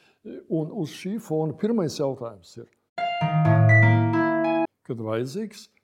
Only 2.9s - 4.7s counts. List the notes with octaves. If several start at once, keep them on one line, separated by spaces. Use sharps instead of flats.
F5
D#3
A2
B6
A#3
E4
G#5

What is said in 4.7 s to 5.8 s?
kad vajadzīgs